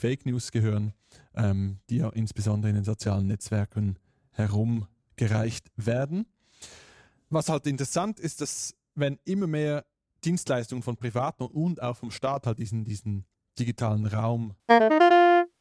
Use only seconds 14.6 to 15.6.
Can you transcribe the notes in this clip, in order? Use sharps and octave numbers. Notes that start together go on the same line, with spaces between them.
A#3
A3
D#4
F4
F4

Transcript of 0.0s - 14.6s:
Fake News gehören, ähm, die ja insbesondere in den sozialen Netzwerken herumgereicht werden. Was halt interessant ist, dass wenn immer mehr Dienstleistungen von Privaten und auch vom Staat halt diesen, diesen digitalen Raum